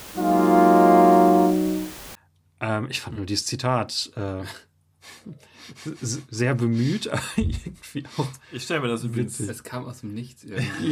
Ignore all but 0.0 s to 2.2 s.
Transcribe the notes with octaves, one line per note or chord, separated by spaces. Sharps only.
F#3 G#3 A#3 D#4 F4